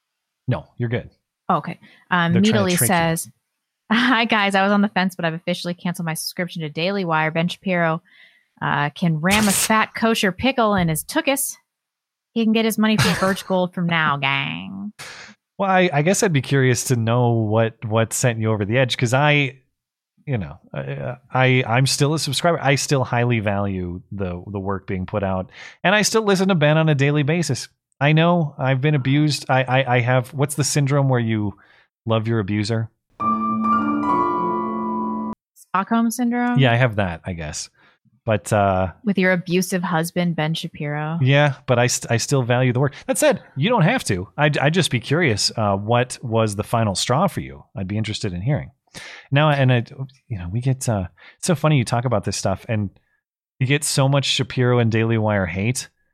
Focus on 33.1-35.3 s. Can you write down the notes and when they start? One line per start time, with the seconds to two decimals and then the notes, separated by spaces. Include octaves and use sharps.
33.20 A2 D6
33.49 A2
33.64 D6
33.72 F6
33.79 D4 D6
34.03 B5
34.08 F3 C#6
34.38 F3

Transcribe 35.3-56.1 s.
Stockholm syndrome. Yeah, I have that. I guess, but uh, With your abusive husband, Ben Shapiro. Yeah, but I, st- I still value the work. That said, you don't have to. I'd, I'd just be curious uh, what was the final straw for you. I'd be interested in hearing. Now, and I, you know, we get uh, it's so funny you talk about this stuff, and you get so much Shapiro and Daily Wire hate,